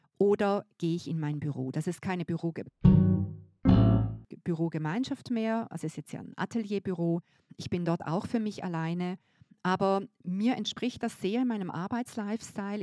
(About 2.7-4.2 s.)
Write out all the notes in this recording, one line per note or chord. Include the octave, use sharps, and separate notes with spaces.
G2 D#3 F#3 B3
A1 A2 F#3 C4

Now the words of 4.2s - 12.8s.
Bürogemeinschaft mehr, also es ist jetzt ja ein Atelierbüro. Ich bin dort auch für mich alleine aber mir entspricht das sehr in meinem Arbeitslifestyle.